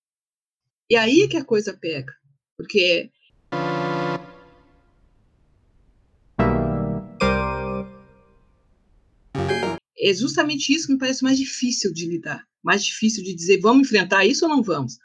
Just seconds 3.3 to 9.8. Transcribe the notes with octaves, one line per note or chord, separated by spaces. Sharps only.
D3 F3 C#4 F4 B4
B1 B2 D#3 G3 A#3 E5
C2 G3 A#4 C5 D6 D#7
F#2 C#3 F4 G4
F#1 F#3 G#5 G6 C7 D7
F#2 E3 A#4